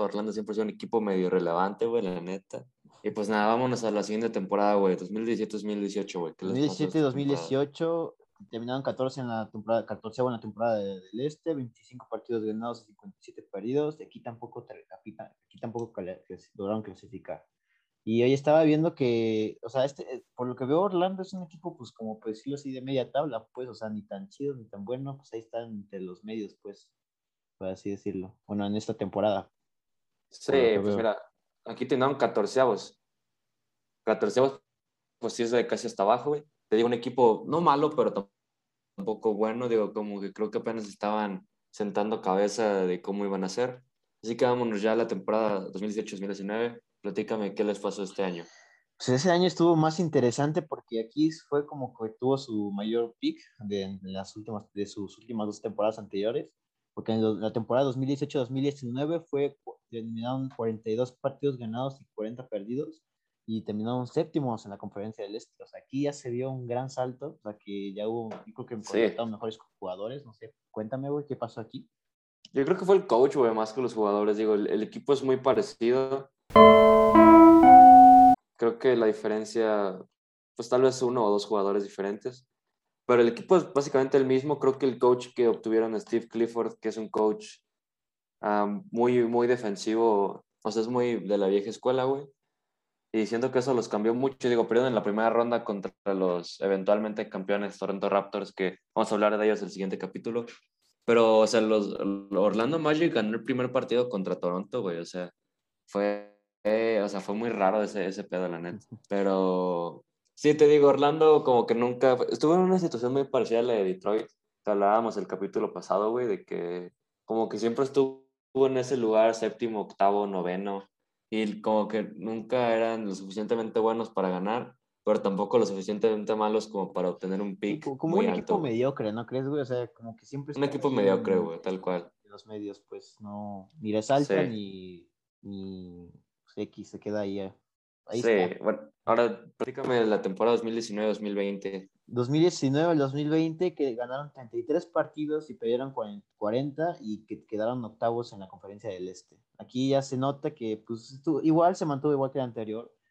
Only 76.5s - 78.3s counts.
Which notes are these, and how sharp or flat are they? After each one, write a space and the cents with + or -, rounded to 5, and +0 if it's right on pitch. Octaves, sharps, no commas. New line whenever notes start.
A3 +0 D5 +0 C6 -30
E4 -10 E5 +30
C4 +25 F#5 +0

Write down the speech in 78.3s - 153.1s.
Creo que la diferencia, pues tal vez uno o dos jugadores diferentes. Pero el equipo es básicamente el mismo. Creo que el coach que obtuvieron Steve Clifford, que es un coach muy, muy defensivo, o sea, es muy de la vieja escuela, güey. Y siento que eso los cambió mucho. Digo, perdieron en la primera ronda contra los eventualmente campeones Toronto Raptors, que vamos a hablar de ellos en el siguiente capítulo. Pero, o sea, los Orlando Magic ganó el primer partido contra Toronto, güey. O sea, fue, eh, o sea, fue muy raro ese, ese pedo, la neta. Pero sí, te digo, Orlando como que nunca... Estuvo en una situación muy parecida a la de Detroit. Te hablábamos el capítulo pasado, güey, de que como que siempre estuvo en ese lugar, séptimo, octavo, noveno. Y como que nunca eran lo suficientemente buenos para ganar, pero tampoco lo suficientemente malos como para obtener un pick como, muy un alto. equipo mediocre, ¿no crees, güey? O sea, como que siempre Un equipo mediocre, güey, tal cual. los medios, pues no, ni resalta Sí. ni, ni X se queda ahí. eh. Ahí sí, está. bueno, ahora platícame la temporada 2019-2020. 2019 al 2020 que ganaron 33 partidos y perdieron 40 40 y que quedaron octavos en la conferencia del Este. Aquí ya se nota que pues igual se mantuvo igual que el anterior.